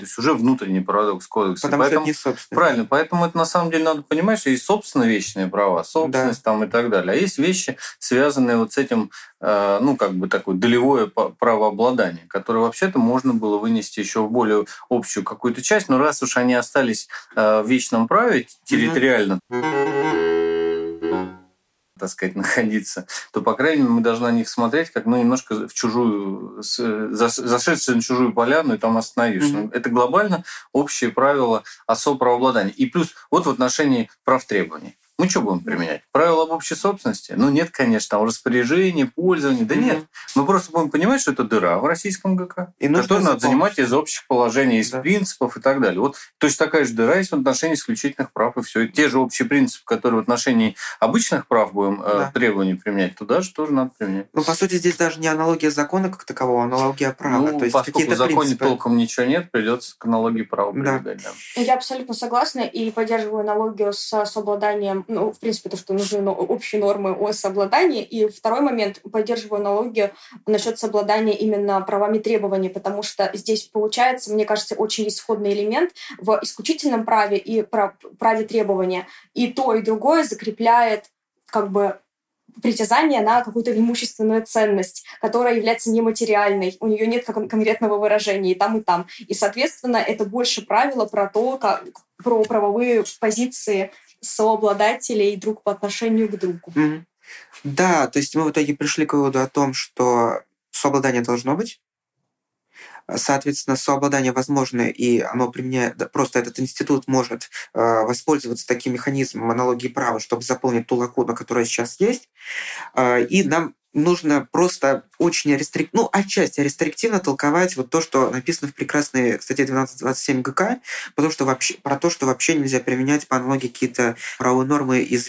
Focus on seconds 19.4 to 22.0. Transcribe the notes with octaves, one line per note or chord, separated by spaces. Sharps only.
B2
D#3
C#3
D#3
C#3
D#3
E2
E2
F#2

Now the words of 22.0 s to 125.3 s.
так сказать, находиться, то, по крайней мере, мы должны на них смотреть как, ну, немножко в чужую, зашедшие на чужую поляну и там остановишься. Mm-hmm. Это глобально общие правила особого правообладания. И плюс вот в отношении прав требований. Мы что будем применять? Правила об общей собственности? Ну, нет, конечно. Там распоряжение, пользование. Да mm-hmm. нет. Мы просто будем понимать, что это дыра в российском ГК, и которую надо занимать из общих положений, из да. принципов и так далее. Вот точно такая же дыра есть в отношении исключительных прав и все. И те же общие принципы, которые в отношении обычных прав будем э, да. э, требований применять, туда же тоже надо применять. Ну, по сути, здесь даже не аналогия закона как такового, а аналогия права. Ну, То есть поскольку в законе принципы... толком ничего нет, придется к аналогии права да. прибегать. Да. Я абсолютно согласна и поддерживаю аналогию с соблюданием ну, в принципе, то, что нужны общие нормы о сообладании. И второй момент, поддерживаю аналогию насчет сообладания именно правами требования, потому что здесь получается, мне кажется, очень исходный элемент в исключительном праве и праве требования. И то, и другое закрепляет как бы притязание на какую-то имущественную ценность, которая является нематериальной, у нее нет конкретного выражения и там, и там. И, соответственно, это больше правило про то, как, про правовые позиции сообладателей друг по отношению к другу. Mm-hmm. Да, то есть мы в итоге пришли к выводу о том, что сообладание должно быть, Соответственно, сообладание возможно, и оно применяет, просто этот институт может э, воспользоваться таким механизмом аналогии права, чтобы заполнить ту лакуну, которая сейчас есть. Э, и нам нужно просто очень рестриктивно, ну, отчасти рестриктивно толковать вот то, что написано в прекрасной статье 1227 ГК, потому что вообще, про то, что вообще нельзя применять по аналогии какие-то правовые нормы из